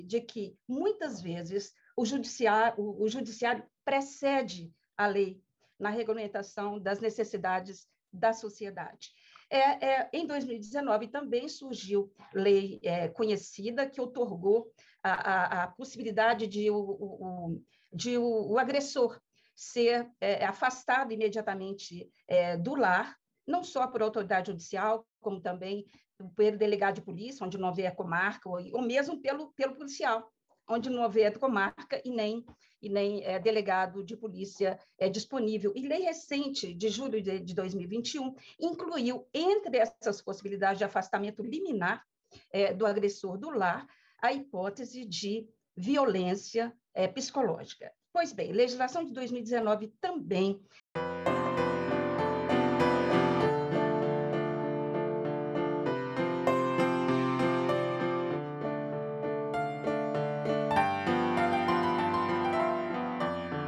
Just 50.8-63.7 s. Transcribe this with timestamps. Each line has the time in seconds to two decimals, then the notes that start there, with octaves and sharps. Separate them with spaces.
50.95 F2 B4
51.26 C3 F3 B3 D4 C5
51.36 D5
51.46 C5
51.57 F2 B4
51.88 C3 F3 B3 D4
52.18 F2 A4
52.49 C3 F3 B3 D4
52.80 F2 B4
53.10 C3 F3 B3 D4
53.40 D3 A4
53.71 F3 A3 D4
54.02 D3
54.33 F3 A3 D4
54.64 D3
54.94 F3 A3 D4
55.25 D3
55.55 F3 A3 D4
55.86 C3 B4
56.16 F3 C4
56.47 C3 C5
56.78 F3 C4
57.08 C3
57.39 F3 C4
57.69 C3 D5
58.00 F3 C4
58.30 D3
58.61 A3 D4
58.92 D3
59.23 A3 D4
59.54 D3 F5
59.84 A3 D4
60.14 D3
60.45 A3 D4
60.71 A5
60.76 G2 G5
61.06 F3 B3
61.37 G2 F5
61.53 G5
61.68 F3 B3 C6
61.83 B5
61.98 G2 A5
62.14 C6
62.28 F3 B3 B5
62.44 G5
62.53 E5
62.59 G2 F5
62.90 F3 B3
63.20 F2 D5
63.52 D3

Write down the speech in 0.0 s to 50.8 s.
de que, muitas vezes, o judiciário, o, o judiciário precede a lei na regulamentação das necessidades da sociedade. É, é, em 2019 também surgiu lei é, conhecida que otorgou a, a, a possibilidade de, o, o, de o, o agressor ser é, afastado imediatamente é, do lar, não só por autoridade judicial, como também pelo delegado de polícia, onde não houver comarca, ou, ou mesmo pelo, pelo policial onde não houver comarca e nem, e nem é, delegado de polícia é, disponível. E lei recente, de julho de, de 2021, incluiu, entre essas possibilidades de afastamento liminar é, do agressor do lar, a hipótese de violência psicológica. Pois bem, legislação de 2019 também,